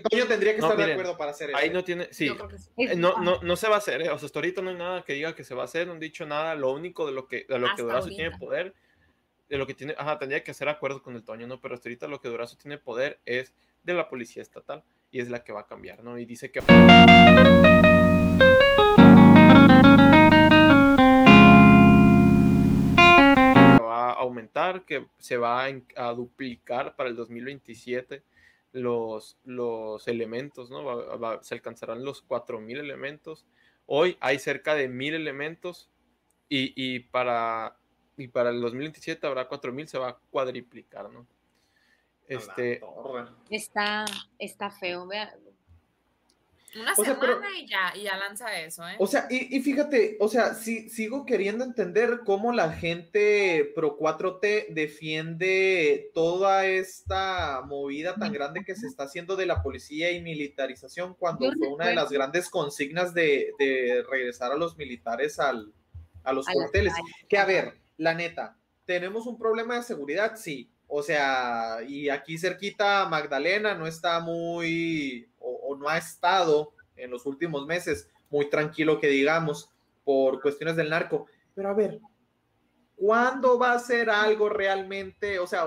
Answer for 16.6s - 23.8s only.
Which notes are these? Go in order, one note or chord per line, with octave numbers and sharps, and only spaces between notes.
F#2 F3 A#3 C#5
F5
F5
D#5
C5
C#5
D#5
D#5
C5
C#5
G#4
G#2 D#3 F#3 A#3 C#4
C#4
D#4
C4
C#4
C4
C#4
C#4
D#4
D#4
D#4
C#4
C4
F2 C#3 G#3 F4
F4
C#4
C4
C3 F#3 A#3 C#4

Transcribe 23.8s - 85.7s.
va a aumentar, que se va a duplicar para el 2027 los, los elementos, ¿no? Va- va- se alcanzarán los 4.000 elementos. Hoy hay cerca de 1.000 elementos y, y para, y para el 2027 habrá 4.000, se va a cuadriplicar, ¿no? Este. Está, está feo, vea. Una O sea, semana pero- y ya, y ya lanza eso, ¿eh? O sea, y, y fíjate, o sea, sí, sigo queriendo entender cómo la gente pro 4T defiende toda esta movida tan grande que se está haciendo de la policía y militarización cuando fue una de las grandes consignas de, de regresar a los militares al, a los A cuarteles. Que a ver, la neta, ¿tenemos un problema de seguridad? Sí. O sea, y aquí cerquita Magdalena no está muy, no ha estado en los últimos meses muy tranquilo que digamos por cuestiones del narco. Pero a ver, ¿cuándo va a ser algo realmente? O sea,